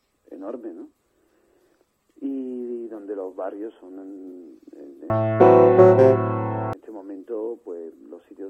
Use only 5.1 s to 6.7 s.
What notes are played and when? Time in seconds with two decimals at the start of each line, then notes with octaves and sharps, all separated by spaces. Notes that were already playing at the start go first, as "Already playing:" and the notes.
Already playing: A2
5.40 E3 F#3 C4 F#4 B4
5.78 A2 F#3
5.98 C3